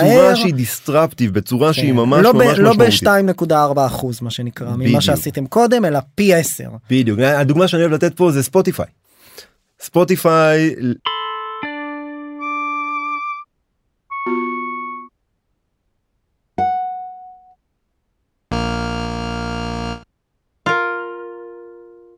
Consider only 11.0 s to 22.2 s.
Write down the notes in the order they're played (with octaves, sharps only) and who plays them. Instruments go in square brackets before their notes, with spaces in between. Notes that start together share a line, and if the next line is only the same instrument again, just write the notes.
[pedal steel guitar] A4 B5 C6
D4 D5
[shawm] D6
[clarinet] C#6
[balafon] B3 F4 F#4
[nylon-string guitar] F#5
[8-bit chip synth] A#1 A#3 F6
[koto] F4 A#4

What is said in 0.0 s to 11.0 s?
אבל בצורה שהיא disruptive בצורה כן. שהיא ממש לא ממש לא משמעותית. ב-2.4 אחוז מה שנקרא ממה שעשיתם קודם אלא פי 10. בדיוק הדוגמה שאני אוהב לתת פה זה ספוטיפיי. ספוטיפיי